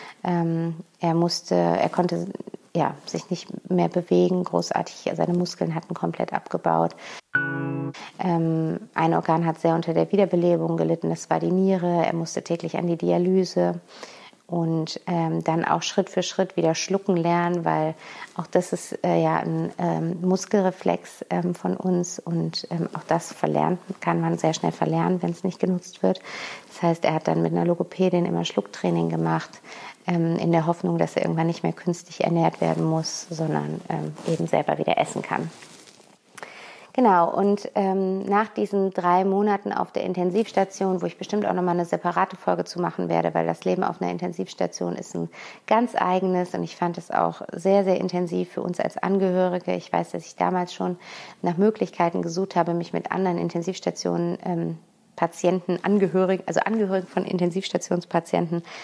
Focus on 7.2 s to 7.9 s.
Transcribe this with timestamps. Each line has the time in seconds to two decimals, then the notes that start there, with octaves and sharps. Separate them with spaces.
7.35 C#3 E3 F#6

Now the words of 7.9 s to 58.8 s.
Ähm, ein Organ hat sehr unter der Wiederbelebung gelitten, das war die Niere. Er musste täglich an die Dialyse und ähm, dann auch Schritt für Schritt wieder schlucken lernen, weil auch das ist äh, ja ein ähm, Muskelreflex ähm, von uns und ähm, auch das verlernt kann man sehr schnell verlernen, wenn es nicht genutzt wird. Das heißt, er hat dann mit einer Logopädin immer Schlucktraining gemacht ähm, in der Hoffnung, dass er irgendwann nicht mehr künstlich ernährt werden muss, sondern ähm, eben selber wieder essen kann. Genau, und ähm, nach diesen drei Monaten auf der Intensivstation, wo ich bestimmt auch nochmal eine separate Folge zu machen werde, weil das Leben auf einer Intensivstation ist ein ganz eigenes und ich fand es auch sehr, sehr intensiv für uns als Angehörige. Ich weiß, dass ich damals schon nach Möglichkeiten gesucht habe, mich mit anderen Intensivstationen ähm, Patienten, Angehörigen, also Angehörigen von Intensivstationspatienten